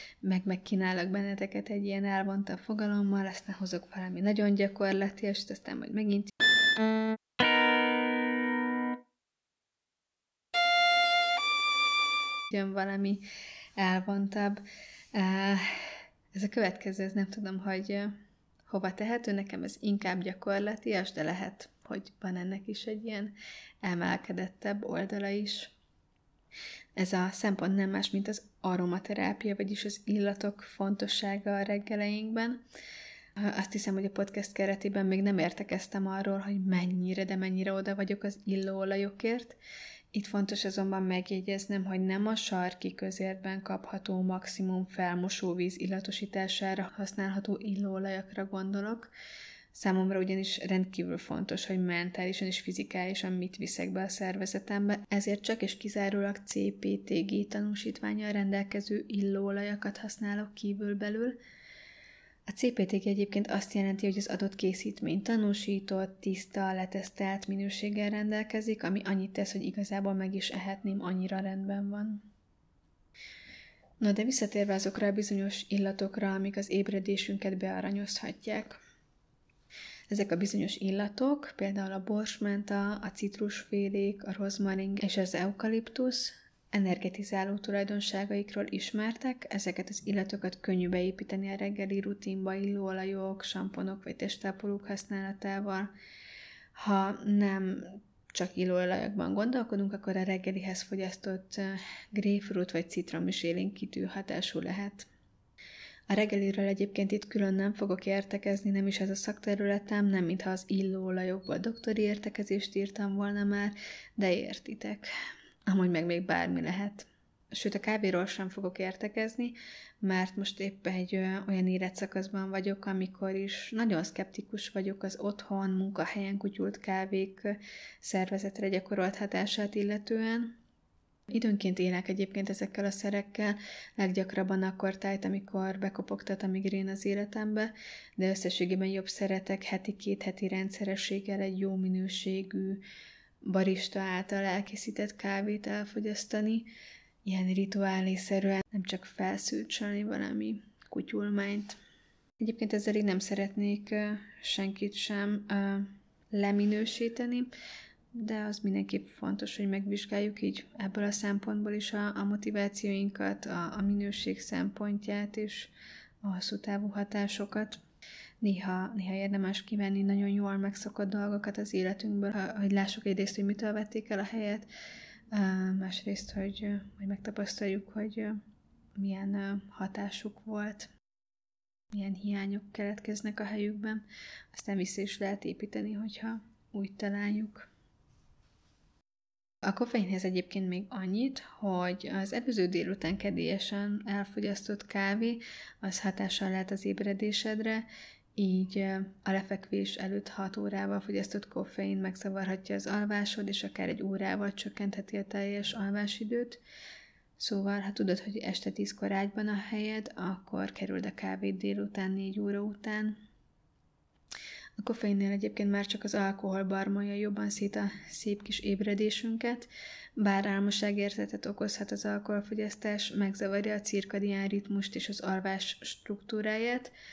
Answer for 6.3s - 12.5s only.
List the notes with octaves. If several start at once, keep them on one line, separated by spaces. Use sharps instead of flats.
A6
A3
B3 D#4 A#4
F5
D6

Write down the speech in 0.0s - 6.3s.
meg megkínálok benneteket egy ilyen elvontabb fogalommal, aztán hozok valami nagyon gyakorlatias, aztán majd megint